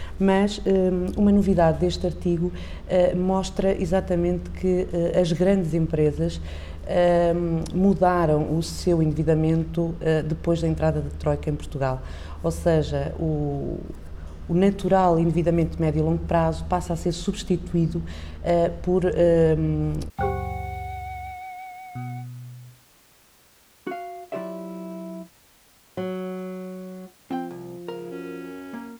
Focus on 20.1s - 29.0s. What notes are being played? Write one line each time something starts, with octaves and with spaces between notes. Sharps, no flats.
C#2 F#2 A#2 G4 C5 F#5 G5
B2
F#4 F5
F#3 E4 F4 G4 D5 E5
F#3
F3 C4 G5
C2
G#2 C#3 A#4
F#2 C#4
A#3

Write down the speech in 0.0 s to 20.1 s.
mas hum, uma novidade deste artigo eh, mostra exatamente que eh, as grandes empresas mudaram o seu endividamento eh, depois da entrada da Troika em Portugal. Ou seja, o, o natural endividamento de médio e longo prazo passa a ser substituído eh, por hum,